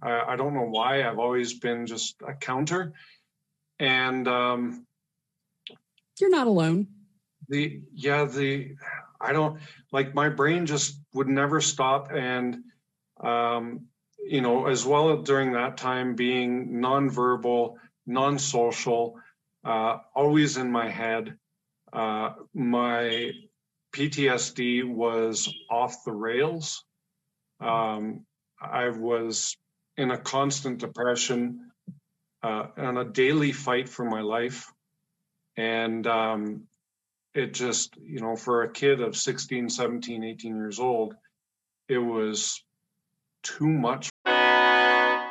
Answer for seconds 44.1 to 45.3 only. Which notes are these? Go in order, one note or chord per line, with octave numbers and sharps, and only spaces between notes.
B3 C#4 D#4 F#4 B4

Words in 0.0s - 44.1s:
I, I, don't know why. I've always been just a counter, and um, you're not alone. The yeah the I don't like my brain just would never stop, and um, you know as well during that time being nonverbal, non-social, uh, always in my head. Uh, my PTSD was off the rails. Um, I was in a constant depression, uh, on a daily fight for my life. And um, it just, you know, for a kid of 16, 17, 18 years old, it was too much